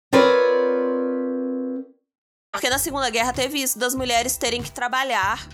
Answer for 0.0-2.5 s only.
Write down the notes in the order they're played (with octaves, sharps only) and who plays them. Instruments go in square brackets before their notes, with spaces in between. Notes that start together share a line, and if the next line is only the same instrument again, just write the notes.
[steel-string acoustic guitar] C4 F4 A#4 B4 C#5 D5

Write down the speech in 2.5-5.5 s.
Porque na Segunda Guerra teve isso das mulheres terem que trabalhar.